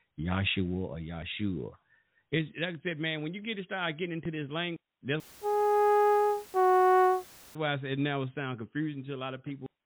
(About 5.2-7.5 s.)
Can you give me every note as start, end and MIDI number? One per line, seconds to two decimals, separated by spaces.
5.44 6.40 68
6.55 7.17 66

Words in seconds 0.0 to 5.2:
Yahshua or Yahshua. It's like I said, man, when you get to start getting into this language, that's